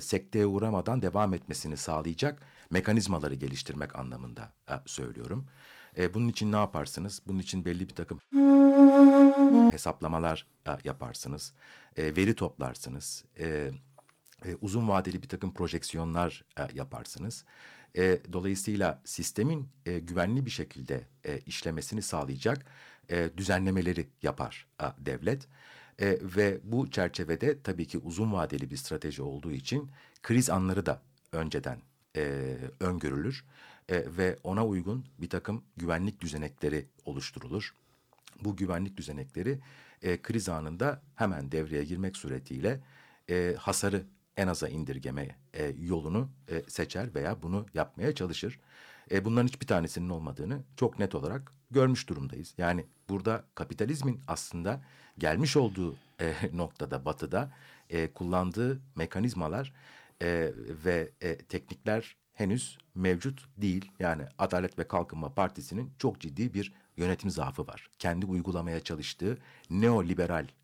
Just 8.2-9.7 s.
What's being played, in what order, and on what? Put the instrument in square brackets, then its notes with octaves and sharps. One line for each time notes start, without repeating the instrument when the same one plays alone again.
[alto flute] C#4
A#3